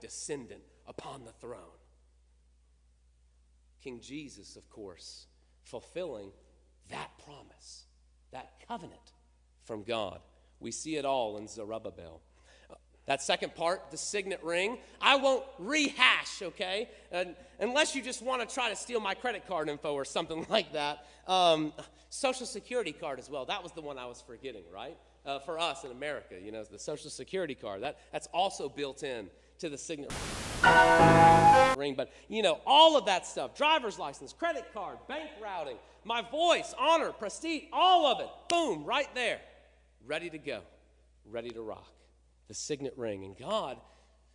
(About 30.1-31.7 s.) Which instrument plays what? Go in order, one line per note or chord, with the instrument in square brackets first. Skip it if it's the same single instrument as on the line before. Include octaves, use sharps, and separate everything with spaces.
[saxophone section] E3 [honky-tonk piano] F#5 A#5 F#6
[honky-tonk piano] G#1 [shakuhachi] G#5
[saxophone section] C4